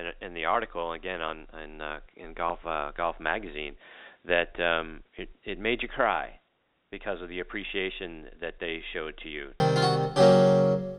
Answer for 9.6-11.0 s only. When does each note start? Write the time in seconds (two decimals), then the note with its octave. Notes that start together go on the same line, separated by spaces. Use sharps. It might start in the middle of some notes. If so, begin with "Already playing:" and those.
Already playing: C3 D#3 G3
9.76 F4
9.82 F#4
10.16 C#3 F#3 A#3 G4